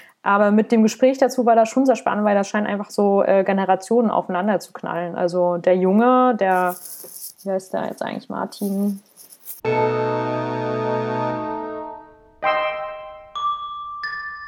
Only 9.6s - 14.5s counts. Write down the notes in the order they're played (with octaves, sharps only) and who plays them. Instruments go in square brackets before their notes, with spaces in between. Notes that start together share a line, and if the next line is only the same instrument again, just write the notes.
[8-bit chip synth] B2 [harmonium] A3 D#4 [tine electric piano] A4 [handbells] A5 C#7
[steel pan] D#5 G5 C6 E6
[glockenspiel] D6
A6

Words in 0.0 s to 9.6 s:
Aber mit dem Gespräch dazu war das schon sehr spannend, weil das scheint einfach so äh, Generationen aufeinander zu knallen. Also der Junge, der, wie heißt der jetzt eigentlich, Martin?